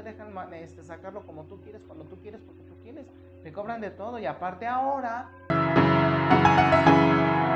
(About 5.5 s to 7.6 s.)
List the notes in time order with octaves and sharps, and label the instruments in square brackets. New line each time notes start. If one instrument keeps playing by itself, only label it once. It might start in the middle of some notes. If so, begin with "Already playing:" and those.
Already playing: [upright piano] F#2 C#3 E3 E5
F#2 C#3 E3
F#2 C#3 E3 F#5
G#5
F#5
E5
F#2 C#3 E3 G#5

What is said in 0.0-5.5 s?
dejan este, sacarlo como tú quieres, cuando tú quieres, porque tú quieres. Te cobran de todo y aparte ahora,